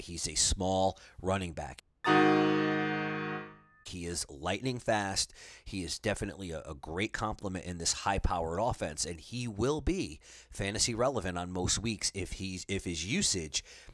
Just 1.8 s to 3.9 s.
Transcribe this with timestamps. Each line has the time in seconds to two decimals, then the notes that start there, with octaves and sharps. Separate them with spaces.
2.04 G#2 D#3 F#4 A#5 D#6 A6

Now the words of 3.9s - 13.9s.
He is lightning fast. He is definitely a, a great complement in this high powered offense, and he will be fantasy relevant on most weeks if he's if his usage